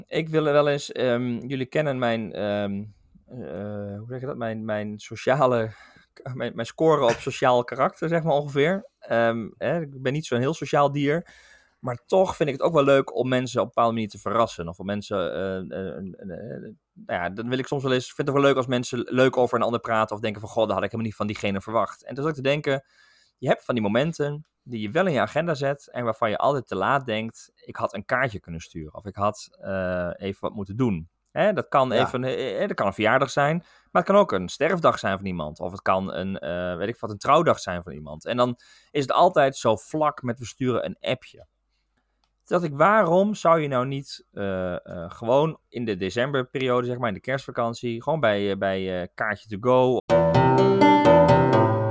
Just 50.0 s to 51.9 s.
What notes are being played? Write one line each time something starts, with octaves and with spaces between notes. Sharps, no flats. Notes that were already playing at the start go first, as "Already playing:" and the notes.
E2
C3
G3
D4
E2
C3
A2